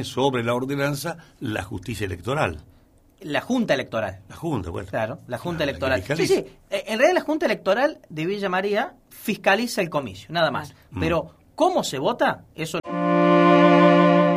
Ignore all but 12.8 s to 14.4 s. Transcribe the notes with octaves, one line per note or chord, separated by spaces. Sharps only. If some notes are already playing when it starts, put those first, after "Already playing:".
F3 D4 F4 D5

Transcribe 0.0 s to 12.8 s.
sobre la ordenanza la justicia electoral. La Junta Electoral. La Junta, bueno. Claro, la Junta La- Electoral. sí, sí. Eh, En realidad la Junta Electoral de Villa María fiscaliza el comicio, nada más. Mm. Pero cómo se vota, eso